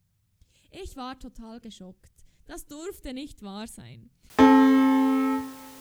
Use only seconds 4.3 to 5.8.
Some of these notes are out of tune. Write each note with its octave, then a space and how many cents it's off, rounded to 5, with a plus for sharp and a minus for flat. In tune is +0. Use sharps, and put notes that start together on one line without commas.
C4 +30 A4 -25